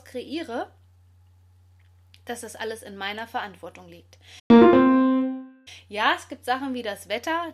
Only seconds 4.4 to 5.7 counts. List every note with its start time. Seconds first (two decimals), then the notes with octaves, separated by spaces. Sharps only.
4.50 A#3
4.61 F4
4.73 C4